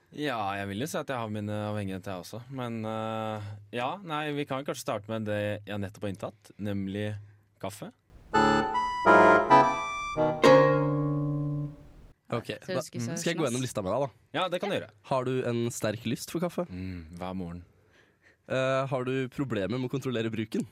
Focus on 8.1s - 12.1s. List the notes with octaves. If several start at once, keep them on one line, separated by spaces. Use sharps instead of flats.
D2 A2 G#4 A4 A5 F#6
B5
G#2 F#3 E4 F4 G#4 A#4
C#3 B3 E4 G5 A5 B5
D6
B2 D#3
D3 C#4 A#4 C5